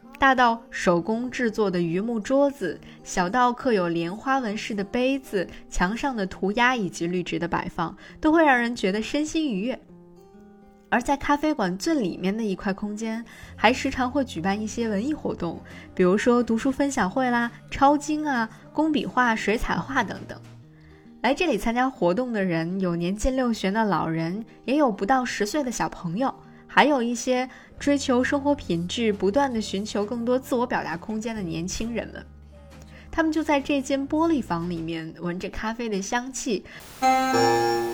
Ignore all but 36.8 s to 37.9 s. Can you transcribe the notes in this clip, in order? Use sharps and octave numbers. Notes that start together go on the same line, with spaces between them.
C4
A#2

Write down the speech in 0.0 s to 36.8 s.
大到手工制作的榆木桌子，小到刻有莲花纹饰的杯子，墙上的涂鸦以及绿植的摆放，都会让人觉得身心愉悦。而在咖啡馆最里面的一块空间，还时常会举办一些文艺活动，比如说读书分享会啦、抄经啊、工笔画、水彩画等等。来这里参加活动的人，有年近六旬的老人，也有不到十岁的小朋友，还有一些追求生活品质、不断的寻求更多自我表达空间的年轻人们。他们就在这间玻璃房里面，闻着咖啡的香气，